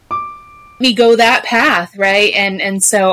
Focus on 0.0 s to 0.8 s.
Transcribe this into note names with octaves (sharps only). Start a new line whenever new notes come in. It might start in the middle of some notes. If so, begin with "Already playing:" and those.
D6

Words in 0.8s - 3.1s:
me go that path, right? And and so